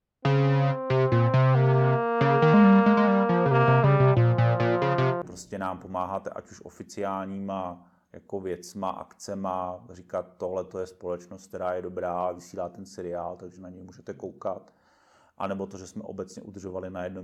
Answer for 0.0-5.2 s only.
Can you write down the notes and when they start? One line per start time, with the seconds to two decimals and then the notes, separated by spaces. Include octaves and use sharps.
0.25 C#3 C4
0.90 C3
1.12 A#2
1.34 C3
1.55 A#3
2.21 C#3
2.42 D#3
2.53 G#3
2.64 G3
2.86 G#3
2.97 G#3
3.07 G3
3.29 F3
3.46 C#3
3.51 C3 A#3
3.67 C3
3.84 C#3 G3
4.00 C3
4.16 A#2 F3
4.38 A#2
4.60 A#2
4.82 C#3
4.98 C3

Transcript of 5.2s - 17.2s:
prostě nám pomáháte ať už oficiálníma jako věcma, akcema, říkat tohle to je společnost, která je dobrá, vysílá ten seriál, takže na něj můžete koukat. A nebo to, že jsme obecně udržovali na jednom